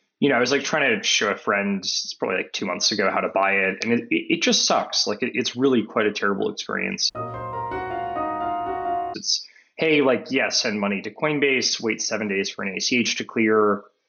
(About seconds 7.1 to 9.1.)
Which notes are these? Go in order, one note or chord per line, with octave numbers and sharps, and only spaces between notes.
A#2 F#3 A#3 D#5 D#6
C5 C6
A#4 A#5
F#4 F#5
F4 F5
D#4 D#5
F4 F5
F#4 F#5
F4 F5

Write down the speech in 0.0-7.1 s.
you know, I was like trying to show a friend, it's probably like two months ago, how to buy it. And it, it just sucks. Like it, it's really quite a terrible experience.